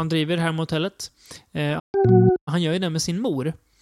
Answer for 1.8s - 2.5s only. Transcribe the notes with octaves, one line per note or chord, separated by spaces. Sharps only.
G4
A#2 F#3 F#4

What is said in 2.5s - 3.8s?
han gör ju det med sin mor.